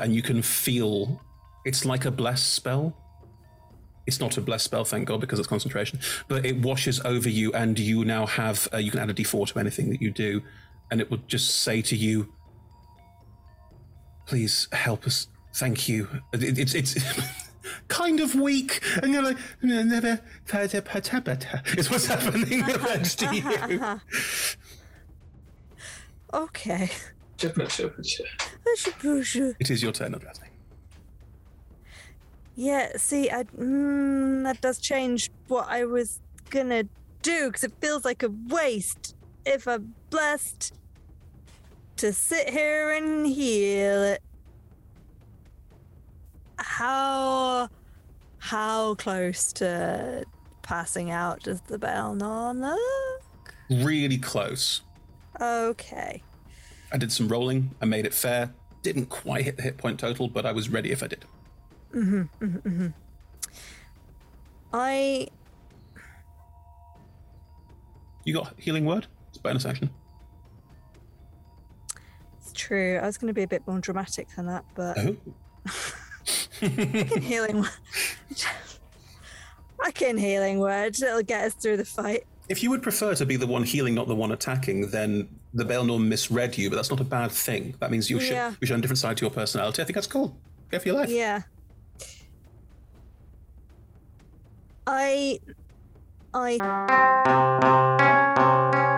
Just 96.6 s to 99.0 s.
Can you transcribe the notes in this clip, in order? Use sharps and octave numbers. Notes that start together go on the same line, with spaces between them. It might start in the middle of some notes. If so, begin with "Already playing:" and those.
Already playing: G3
C4
C3
C3
C#4
C3
C#4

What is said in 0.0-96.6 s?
and you can feel. It's like a bless spell. It's not a bless spell, thank God, because it's concentration. But it washes over you, and you now have. Uh, you can add a d4 to anything that you do, and it will just say to you, "Please help us. Thank you." It- it's it's kind of weak, and you're like, "Never It's what's happening next to you. Okay. It is your turn, Ildrathni. Yeah, see, I, mm, that does change what I was gonna do because it feels like a waste if I'm blessed to sit here and heal it. How how close to passing out does the Baelnorn look? Really close. Okay. I did some rolling. I made it fair. Didn't quite hit the hit point total, but I was ready if I did. hmm hmm hmm I You got healing word? It's a bonus action. it's true. I was going to be a bit more dramatic than that, but Oh. Can healing. can healing word. It'll get us through the fight. If you would prefer to be the one healing, not the one attacking, then the Baelnorn misread you, but that's not a bad thing. That means you should Yeah. you show a different side to your personality. I think that's cool. Go for your life. Yeah. I I